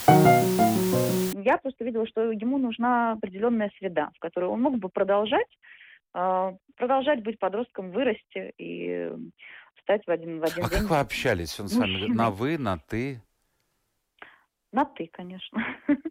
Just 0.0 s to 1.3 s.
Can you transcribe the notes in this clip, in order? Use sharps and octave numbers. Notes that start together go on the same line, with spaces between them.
D#3 F#3 F#5
B2 F5
F#3
A2 F5
F#3
B2 C5
F#3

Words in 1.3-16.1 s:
я просто видела, что ему нужна определенная среда, в которой он мог бы продолжать, э, продолжать быть подростком, вырасти и стать в один, в один а день. Как вы общались? Он с вами на «вы», на «ты»? На «ты», конечно.